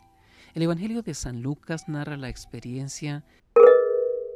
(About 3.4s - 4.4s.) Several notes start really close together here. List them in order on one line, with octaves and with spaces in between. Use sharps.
A#4 G#4 B4 D#5